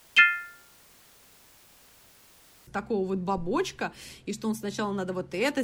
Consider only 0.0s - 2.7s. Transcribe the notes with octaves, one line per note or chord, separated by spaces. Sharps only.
F6 A6 C7 D#7 E7 G7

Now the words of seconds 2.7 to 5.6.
такого вот бобочка, и что он сначала надо вот это